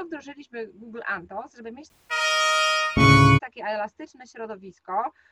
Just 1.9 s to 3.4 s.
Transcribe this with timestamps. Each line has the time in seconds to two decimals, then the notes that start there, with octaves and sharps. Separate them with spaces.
2.11 A#4 D#5
2.97 D2 A2 C#3 B4 C#6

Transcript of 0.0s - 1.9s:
wdrożyliśmy Google Antos, żeby mieć